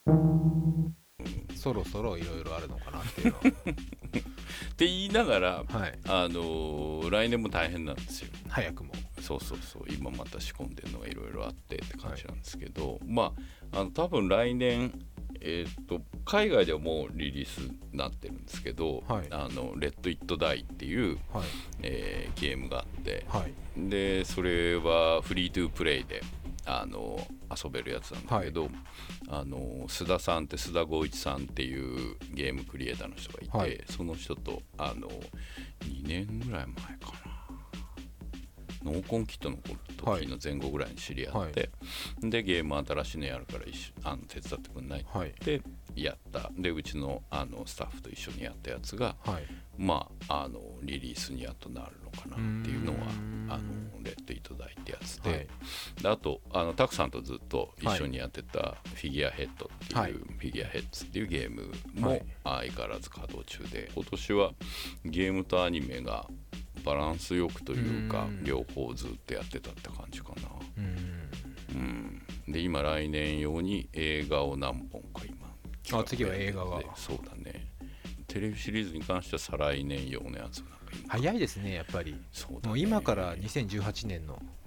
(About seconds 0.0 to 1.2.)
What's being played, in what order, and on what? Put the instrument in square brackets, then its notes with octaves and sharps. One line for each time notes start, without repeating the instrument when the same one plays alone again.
[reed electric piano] C#2 D#3 E3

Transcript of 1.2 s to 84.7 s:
うん、そろそろいろいろあるのかなっていうの って言いながら、は、はい、あのー来年も大変なんですよ。早くも。そうそうそう。今また仕込んでるのがいろいろあってって感じなんですけど、まああの多分来年えーっと海外ではもうリリースになってるんですけど「はい。あのレッド・イット・ダイ」っていう、はい。えーゲームがあって、はい。でそれはフリートゥープレイであの遊べるやつなんだけど、あの須田さんって須田剛一さんっていうゲームクリエイターの人がいて、はい。その人とあの 2年ぐらい前かな ノーコンキットの時の前後ぐらいに知り合って、でゲーム新しいのやるから一緒あの手伝ってくんない？ってやった。でうちのあのスタッフと一緒にやったやつが、はい。まあ、あのリリースにやっとなるのかなっていうのはあのレッドいただいてやつで,、はい。であとあのタクさんとずっと一緒にやってたフィギュアヘッドっていう、はい。フィギュアヘッズっていうゲームもはい。相変わらず稼働中で今年はゲームとアニメがバランスよくというかうん。両方ずっとやってたって感じかな。うん。うん、で今来年用に映画を何本か今企画次は映画が。でそうだね。テレビシリーズに関しては再来年用のやつなんか今。早いですねやっぱり。そうだね。もう今から2018年の。